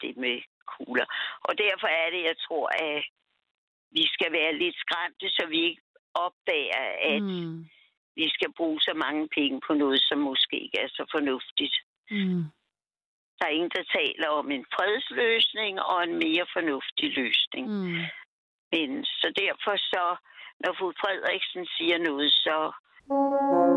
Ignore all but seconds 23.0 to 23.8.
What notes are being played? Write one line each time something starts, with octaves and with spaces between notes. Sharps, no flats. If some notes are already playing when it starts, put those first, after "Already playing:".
C#4
C#4
F3